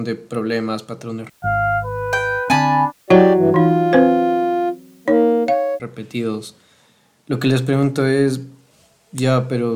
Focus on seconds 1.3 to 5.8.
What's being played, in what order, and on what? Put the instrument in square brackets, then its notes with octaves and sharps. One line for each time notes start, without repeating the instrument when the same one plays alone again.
[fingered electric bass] G#1 [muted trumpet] F5
[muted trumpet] B4
[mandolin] G5
[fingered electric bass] D3 C4 [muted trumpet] D4 [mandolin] G#5 A5 B5
[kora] F#3 [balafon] E4 D#5 [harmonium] F#4 G4 D5
[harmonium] G2 E3
[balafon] E3 D#4 [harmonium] F4
[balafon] C4 B4 C5
[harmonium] A#3 [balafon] D#4 C#5
[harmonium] C#5 [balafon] F5